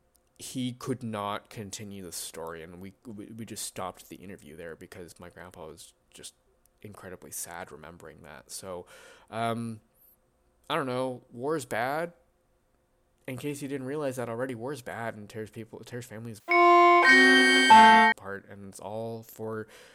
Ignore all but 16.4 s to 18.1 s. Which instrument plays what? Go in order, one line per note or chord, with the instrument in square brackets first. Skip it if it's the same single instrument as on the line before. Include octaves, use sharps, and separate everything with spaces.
[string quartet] F4 [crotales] C#7
[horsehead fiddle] C4 F#4 [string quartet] G6 [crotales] A#6 C#7
[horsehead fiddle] A3 F5 [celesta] A5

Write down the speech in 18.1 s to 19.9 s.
apart, and it's all for